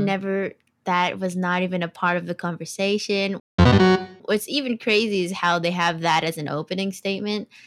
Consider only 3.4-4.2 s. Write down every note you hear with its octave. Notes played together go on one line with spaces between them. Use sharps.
F2
B2
G2
F#3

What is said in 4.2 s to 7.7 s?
What's even crazy is how they have that as an opening statement